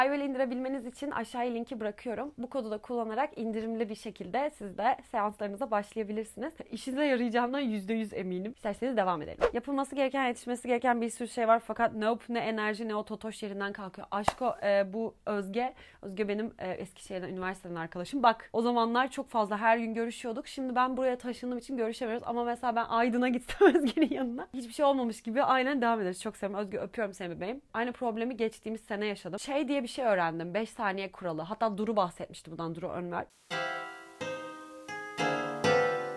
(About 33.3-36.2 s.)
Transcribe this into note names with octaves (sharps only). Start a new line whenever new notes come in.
E4 G4 C5 F5 F#5
D#4 C5
G#4
D3 A#3 E4 G#4 C5
B3 F4 G4 A4 B4 C5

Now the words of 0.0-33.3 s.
Hayvel'i indirebilmeniz için aşağıya linki bırakıyorum. Bu kodu da kullanarak indirimli bir şekilde siz de seanslarınıza başlayabilirsiniz. İşinize yarayacağından %100 eminim. İsterseniz devam edelim. Yapılması gereken, yetişmesi gereken bir sürü şey var fakat nope ne enerji ne o totoş yerinden kalkıyor. Aşko e, bu Özge. Özge benim e, Eskişehir'den üniversiteden arkadaşım. Bak o zamanlar çok fazla her gün görüşüyorduk. Şimdi ben buraya taşındığım için görüşemiyoruz ama mesela ben Aydın'a gitsem Özge'nin yanına hiçbir şey olmamış gibi aynen devam ederiz. Çok seviyorum. Özge öpüyorum seni bebeğim. Aynı problemi geçtiğimiz sene yaşadım. Şey diye bir şey öğrendim. 5 saniye kuralı. Hatta Duru bahsetmişti bundan Duru Önver.